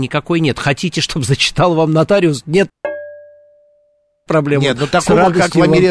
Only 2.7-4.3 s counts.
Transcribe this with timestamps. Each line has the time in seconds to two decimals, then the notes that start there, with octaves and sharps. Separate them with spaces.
2.85 D5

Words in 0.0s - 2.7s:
никакой нет. Хотите, чтобы зачитал вам нотариус? Нет